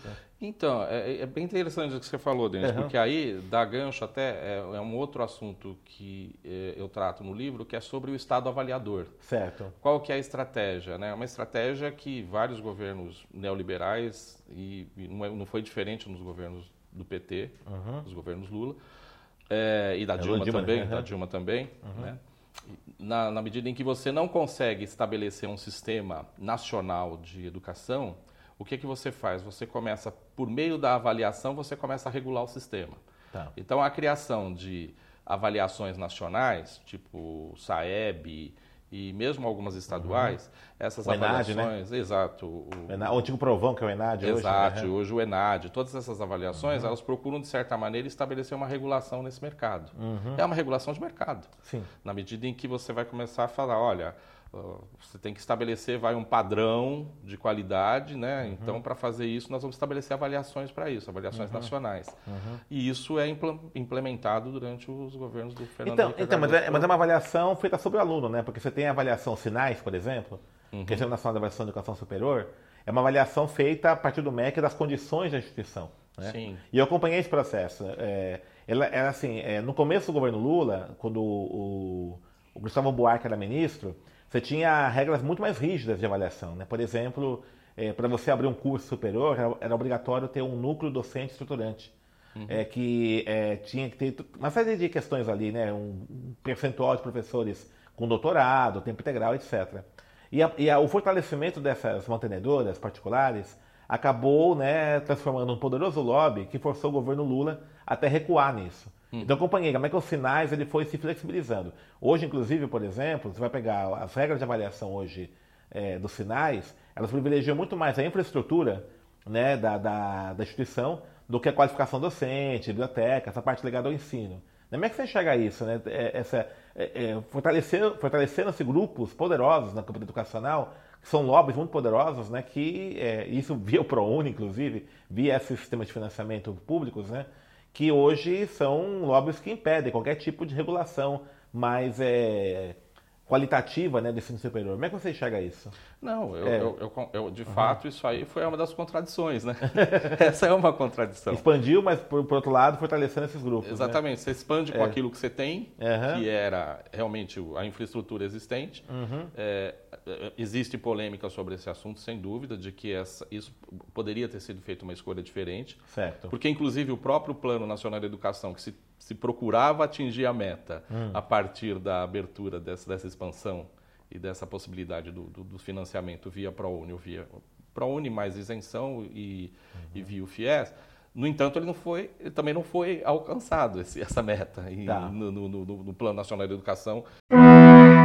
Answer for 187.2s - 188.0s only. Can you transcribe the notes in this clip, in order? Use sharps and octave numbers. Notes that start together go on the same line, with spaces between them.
E3 B3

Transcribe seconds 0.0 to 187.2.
Né? Então, é, é, bem interessante o que você falou, Denis, uhum. porque aí dá gancho até, é, é um outro assunto que é, eu trato no livro, que é sobre o Estado avaliador. Certo. Qual que é a estratégia? Né? Uma estratégia que vários governos neoliberais, e, e não, é, não, foi diferente nos governos do PT, uhum. nos governos Lula, é, e da Dilma, Dilma também, uhum. da Dilma também, uhum. né? na, na medida em que você não consegue estabelecer um sistema nacional de educação, o que, é que você faz? Você começa, por meio da avaliação, você começa a regular o sistema. Tá. Então, a criação de avaliações nacionais, tipo SAEB, e mesmo algumas estaduais, uhum. essas o avaliações, Enad, né? exato, o, o, antigo provão que é o Enad hoje, exato, né? hoje o Enad, todas essas avaliações, uhum. elas procuram de certa maneira estabelecer uma regulação nesse mercado. Uhum. É uma regulação de mercado. Sim. Na medida em que você vai começar a falar, olha, você tem que estabelecer vai um padrão de qualidade, né? Uhum. Então, para fazer isso, nós vamos estabelecer avaliações para isso, avaliações uhum. nacionais. Uhum. E isso é implementado durante os governos do Fernando Então, então mas, é, mas, é, uma avaliação feita sobre o aluno, né? Porque você tem a avaliação sinais, por exemplo, uhum. que é o Nacional de Avaliação de Educação Superior, é uma avaliação feita a partir do MEC das condições da instituição. Né? Sim. E eu acompanhei esse processo. É, ela, ela, assim, é, no começo do governo Lula, quando o, o, o Gustavo Buarque era ministro, você tinha regras muito mais rígidas de avaliação. Né? Por exemplo, é, para você abrir um curso superior, era, era, obrigatório ter um núcleo docente estruturante. Uhum. É, que é, tinha que ter uma série de questões ali, né? um, percentual de professores com doutorado, tempo integral, etc. E, a, e a, o fortalecimento dessas mantenedoras particulares acabou né, transformando um poderoso lobby que forçou o governo Lula até recuar nisso. Hum. Então, acompanhei como é que os sinais ele foi se flexibilizando. Hoje, inclusive, por exemplo, você vai pegar as regras de avaliação hoje é, dos sinais, elas privilegiam muito mais a infraestrutura né, da, da, da, instituição do que a qualificação docente, biblioteca, essa parte ligada ao ensino. Como é que você enxerga isso? Né? É, essa, é, é, fortalecendo, fortalecendo-se grupos poderosos na campo educacional, que são lobbies muito poderosos, né, que é, isso via o ProUni, inclusive, via esse sistema de financiamento públicos, né, que hoje são lobbies que impedem qualquer tipo de regulação mais é, qualitativa né, do ensino superior. Como é que você enxerga isso? Não, eu, é. eu, eu, eu de uhum. fato, isso aí foi uma das contradições, né? Essa é uma contradição. Expandiu, mas por, por outro lado, fortalecendo esses grupos. Né? Exatamente. Né? Você expande com é. aquilo que você tem, uhum. que era realmente a infraestrutura existente. Uhum. É, existe polêmica sobre esse assunto, sem dúvida, de que essa, isso poderia ter sido feito uma escolha diferente. Certo. Porque, inclusive, o próprio Plano Nacional de Educação, que se se procurava atingir a meta hum. a partir da abertura dessa, dessa expansão e dessa possibilidade do, do, do financiamento via ProUni ou via ProUni mais isenção e, uhum. e via o FIES, no entanto, ele, não foi, ele também não foi alcançado esse, essa meta e, tá. no, no, no, no, Plano Nacional de Educação